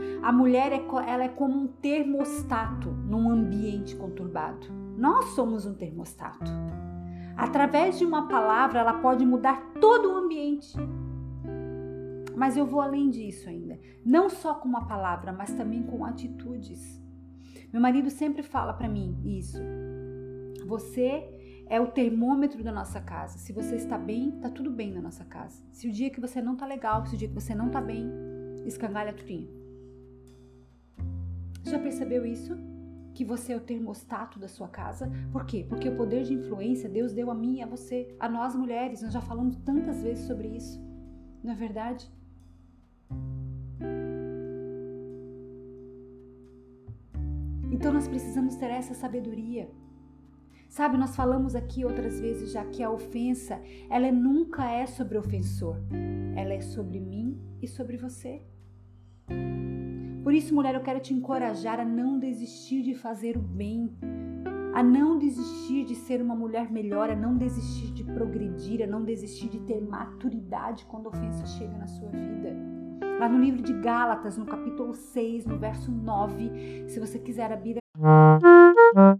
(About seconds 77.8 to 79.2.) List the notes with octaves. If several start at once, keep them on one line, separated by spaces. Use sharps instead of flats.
D#3
F4
A#4
G3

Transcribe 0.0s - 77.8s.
a mulher é, ela é como um termostato num ambiente conturbado. Nós somos um termostato. Através de uma palavra, ela pode mudar todo o ambiente. Mas eu vou além disso ainda. Não só com uma palavra, mas também com atitudes. Meu marido sempre fala para mim isso. Você é o termômetro da nossa casa. Se você está bem, tá tudo bem na nossa casa. Se o dia que você não tá legal, se o dia que você não tá bem, escangalha tudinho. Já percebeu isso? Que você é o termostato da sua casa? Por quê? Porque o poder de influência Deus deu a mim e a você, a nós mulheres. Nós já falamos tantas vezes sobre isso. Não é verdade? Então nós precisamos ter essa sabedoria. Sabe, nós falamos aqui outras vezes já que a ofensa, ela nunca é sobre o ofensor. Ela é sobre mim e sobre você. Por isso, mulher, eu quero te encorajar a não desistir de fazer o bem, a não desistir de ser uma mulher melhor, a não desistir de progredir, a não desistir de ter maturidade quando a ofensa chega na sua vida. Lá no livro de Gálatas, no capítulo 6, no verso 9, se você quiser abrir,